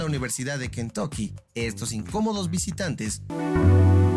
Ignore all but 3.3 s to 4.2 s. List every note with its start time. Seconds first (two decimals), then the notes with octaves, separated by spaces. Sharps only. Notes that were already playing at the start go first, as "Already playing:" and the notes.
Already playing: E3 D4
3.39 F#4
3.56 E2
3.62 F#2 B3
3.86 E3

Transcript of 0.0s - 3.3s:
Universidad de Kentucky, estos incómodos visitantes